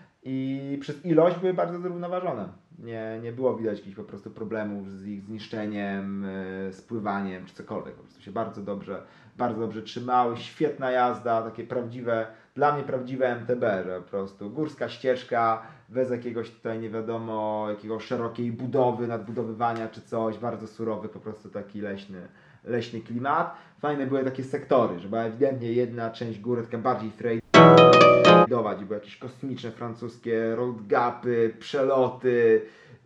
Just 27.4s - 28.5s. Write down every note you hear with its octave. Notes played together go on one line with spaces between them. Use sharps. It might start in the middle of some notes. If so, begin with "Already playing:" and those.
E2 B2 F#3 E5
D#5
D#5
D5
F3 G#3 D#5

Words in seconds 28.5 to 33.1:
gdzie były jakieś kosmiczne francuskie road gapy, przeloty,